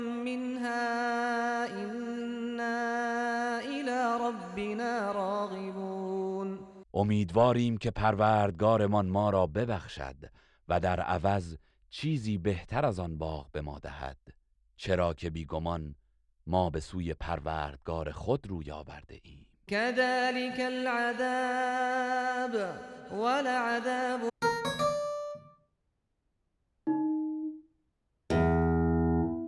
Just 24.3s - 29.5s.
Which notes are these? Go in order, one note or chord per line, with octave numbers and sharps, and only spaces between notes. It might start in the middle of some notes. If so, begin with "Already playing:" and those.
A#4
C#5
D5
D#4
E2